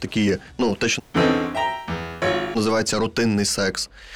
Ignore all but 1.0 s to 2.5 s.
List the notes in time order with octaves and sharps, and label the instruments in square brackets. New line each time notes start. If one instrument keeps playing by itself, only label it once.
[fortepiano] E2 D3 E3 C4 C#4 D#4
E5 G5 A#5
E2
G#1 F4 C#5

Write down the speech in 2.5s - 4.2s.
називається рутинний секс.